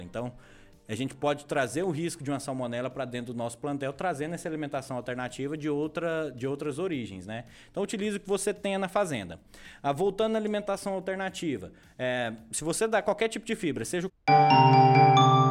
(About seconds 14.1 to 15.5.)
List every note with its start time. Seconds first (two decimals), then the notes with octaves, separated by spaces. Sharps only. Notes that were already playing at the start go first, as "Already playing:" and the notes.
14.28 D3 G5
14.50 C3 A#5
14.73 G5
14.95 D3 G5
15.17 C3 D6